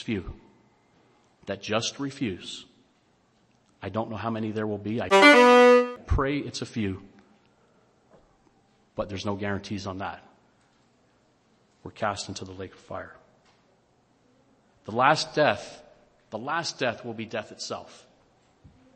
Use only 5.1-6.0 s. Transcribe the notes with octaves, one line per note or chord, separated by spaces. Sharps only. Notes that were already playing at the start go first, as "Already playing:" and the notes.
G3
D4
B3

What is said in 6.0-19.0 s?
pray it's a few, but there's no guarantees on that We're cast into the lake of fire. The last death, the last death will be death itself.